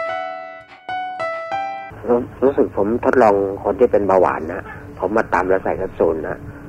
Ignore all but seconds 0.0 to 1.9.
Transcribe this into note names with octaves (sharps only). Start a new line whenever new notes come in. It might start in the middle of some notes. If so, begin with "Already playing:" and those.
Already playing: E5
F#5
F#5
E5
G5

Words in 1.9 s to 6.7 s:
รู้สึกผมทดลองคนที่เป็นเบาหวานนะผมมาตามแล้วใส่กระสุนนะ